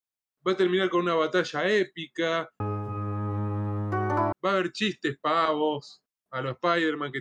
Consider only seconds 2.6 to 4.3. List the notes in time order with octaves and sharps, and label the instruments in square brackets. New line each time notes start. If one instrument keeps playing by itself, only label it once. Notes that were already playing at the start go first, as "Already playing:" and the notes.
Already playing: [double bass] G#2 [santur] G#4
[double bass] G#2
[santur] F#4
D4
E4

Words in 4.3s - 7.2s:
va a haber chistes pavos, a los Spider-Man que